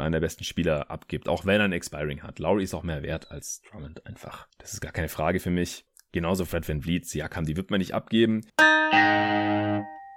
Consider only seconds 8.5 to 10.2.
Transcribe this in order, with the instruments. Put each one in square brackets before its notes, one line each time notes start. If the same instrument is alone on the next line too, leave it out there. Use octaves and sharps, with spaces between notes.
[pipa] D#4 [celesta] G6 A6
[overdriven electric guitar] G#2 [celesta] G5 A#6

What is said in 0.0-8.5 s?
einen der besten Spieler abgibt, auch wenn er ein Expiring hat. Lowry ist auch mehr wert als Drummond einfach. Das ist gar keine Frage für mich. Genauso Fred Van Vliet, Siakam, die wird man nicht abgeben.